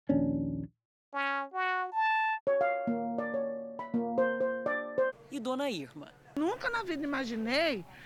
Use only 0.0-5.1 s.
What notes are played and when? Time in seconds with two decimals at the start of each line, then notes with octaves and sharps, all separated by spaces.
0.09 A#1 D#2 C#4 D4
1.14 C#4
1.53 F#4
1.92 A5
2.47 C#5
2.61 F5
2.87 A#3
3.18 D5
3.34 C#5
3.79 B5
3.94 A#3
4.18 C5
4.41 C5
4.66 D5
4.98 C5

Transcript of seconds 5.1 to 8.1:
e Dona Irma. Nunca na vida imaginei